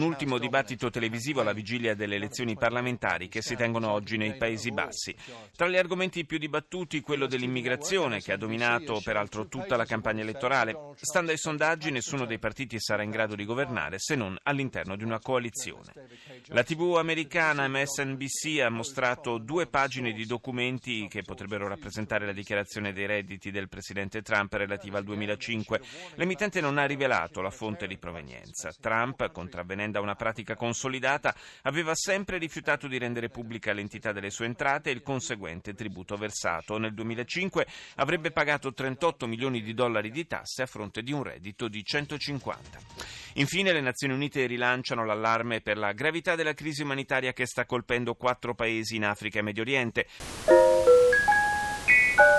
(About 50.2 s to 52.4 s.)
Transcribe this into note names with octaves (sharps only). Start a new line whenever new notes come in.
F4 C5 D#5
B4
G#6
G#5 G#6
B6 C#7 D#7
D5 G#5 F#6